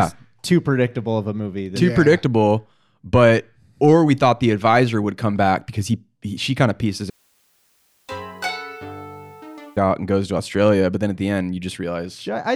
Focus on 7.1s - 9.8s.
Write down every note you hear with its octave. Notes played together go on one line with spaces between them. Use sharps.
F#2 C4 G#4 B5
A4 F#5 F#6
G2 D3
D#4
D4